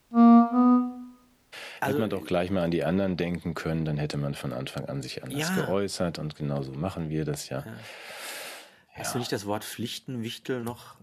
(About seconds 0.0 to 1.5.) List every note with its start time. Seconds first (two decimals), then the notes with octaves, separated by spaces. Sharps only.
0.14 A#3
0.51 B3